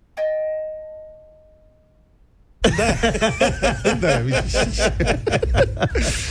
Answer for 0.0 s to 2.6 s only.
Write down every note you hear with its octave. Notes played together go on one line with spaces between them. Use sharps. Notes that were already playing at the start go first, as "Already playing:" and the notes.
D#5 G5 A5